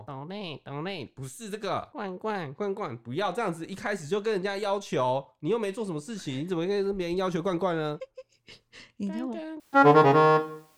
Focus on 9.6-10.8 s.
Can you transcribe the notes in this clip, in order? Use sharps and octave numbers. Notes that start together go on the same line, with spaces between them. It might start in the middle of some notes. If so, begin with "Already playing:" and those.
C#4
D3
D#3
C#3
D#3